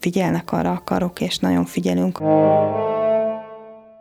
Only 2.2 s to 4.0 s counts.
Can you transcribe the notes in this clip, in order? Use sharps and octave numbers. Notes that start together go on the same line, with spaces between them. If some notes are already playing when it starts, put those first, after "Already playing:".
Already playing: G#2 D#3
G#3
G3
G#3
A3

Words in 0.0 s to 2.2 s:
figyelnek arra a karok, és nagyon figyelünk